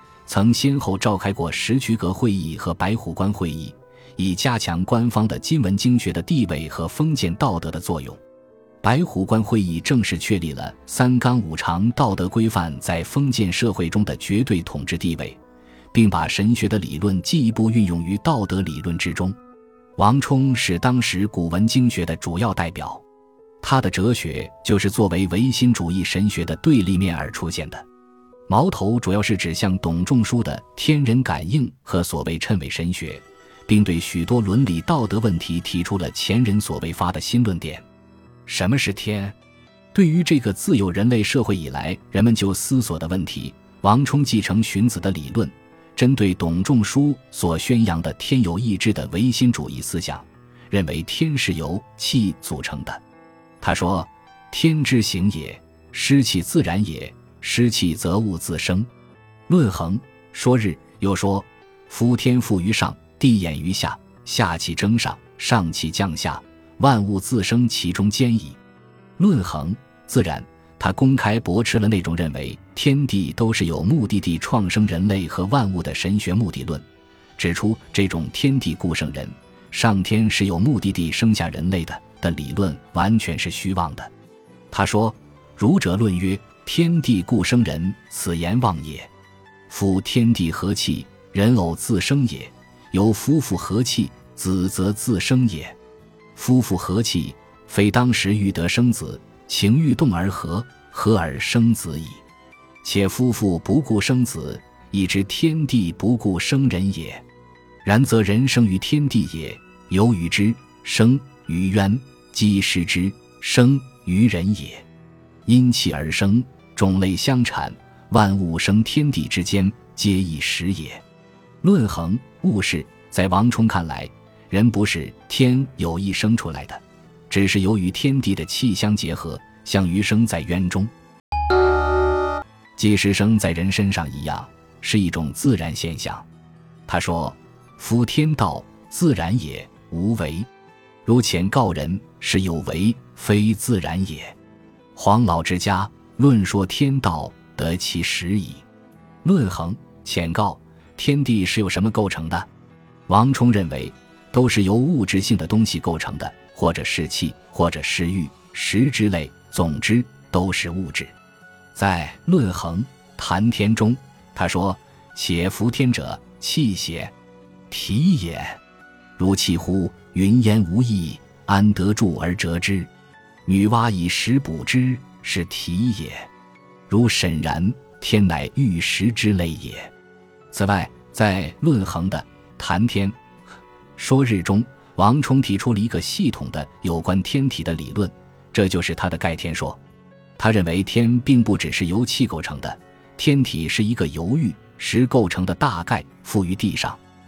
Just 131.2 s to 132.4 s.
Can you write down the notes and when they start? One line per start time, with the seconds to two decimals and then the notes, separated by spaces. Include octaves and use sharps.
131.32 D2 G#5
131.50 D4 F#4 D#5 F6